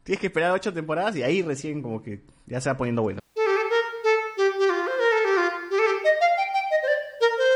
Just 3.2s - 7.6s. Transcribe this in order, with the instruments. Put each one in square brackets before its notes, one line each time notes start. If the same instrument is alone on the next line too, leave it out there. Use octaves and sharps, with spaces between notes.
[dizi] A4
G4
A4
A#4
A4
G4
G4
F4
C5
A#4
A4
G4
F4
G4
A4
G4
D#5
F5
G5
G5
D#5
C5
D5
A#4
C5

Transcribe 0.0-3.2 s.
tienes que esperar ocho temporadas y ahí recién como que ya se va poniendo bueno.